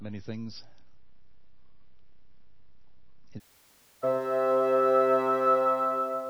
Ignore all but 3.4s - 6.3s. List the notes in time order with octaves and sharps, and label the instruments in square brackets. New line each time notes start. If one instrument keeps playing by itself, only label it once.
[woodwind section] C3 E5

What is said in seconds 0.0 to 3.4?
many things. And